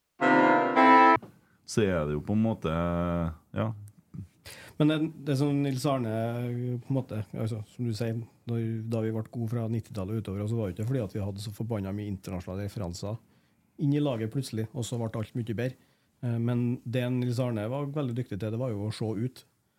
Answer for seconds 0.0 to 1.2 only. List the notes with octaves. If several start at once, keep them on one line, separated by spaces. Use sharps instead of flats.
C3 D#3 A#3 B3 D4 F4
C4 E4 A4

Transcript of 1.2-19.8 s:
så er det jo på en måte Ja. Men det, det som Nils Arne på en måte, altså, Som du sier, når, da vi ble gode fra 90-tallet utover, så var det ikke fordi at vi hadde så forbanna mye internasjonale referanser inn i laget plutselig, og så ble alt mye bedre. Eh, Men det Nils Arne var veldig dyktig til, det var jo å se ut.